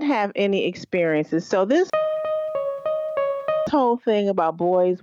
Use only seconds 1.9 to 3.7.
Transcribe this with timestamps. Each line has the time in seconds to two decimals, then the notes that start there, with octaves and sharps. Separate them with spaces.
1.93 D#5
2.25 D#5
2.55 C#5
2.86 D#5
3.17 C#5
3.48 D#5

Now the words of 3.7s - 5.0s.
whole thing about boys